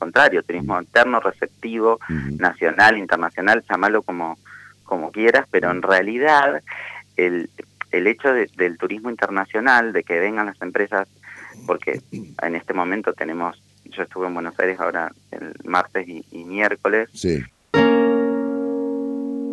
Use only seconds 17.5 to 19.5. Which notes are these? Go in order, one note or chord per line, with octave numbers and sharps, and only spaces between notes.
A#3 C#4 A#4